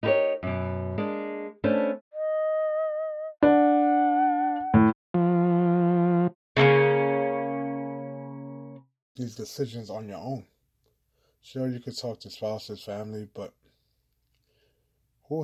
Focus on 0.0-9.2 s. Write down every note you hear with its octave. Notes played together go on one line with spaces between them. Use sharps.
D#4 E4 G4 G#4 A#4 C#5
F#2 B2
G#3 A#3 D4
A3 B3 C#4 D4 C5
D#5
D4 F#5
A2
F3
C#3 A3 A#3 C#4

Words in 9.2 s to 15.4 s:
these decisions on your own. Sure, you could talk to spouses, family, but who